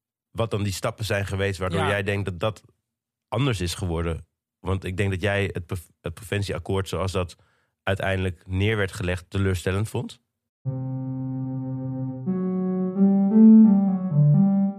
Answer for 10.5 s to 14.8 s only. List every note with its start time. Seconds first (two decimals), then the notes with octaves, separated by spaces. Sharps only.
10.65 C3
12.26 F#3
12.95 G3
13.31 A3
13.64 G3
13.88 F#3
14.11 D3
14.34 G3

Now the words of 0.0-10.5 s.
wat dan die stappen zijn geweest waardoor jij denkt dat dat anders is geworden? Want ik denk dat jij het, het preventieakkoord zoals dat uiteindelijk neer werd gelegd teleurstellend vond.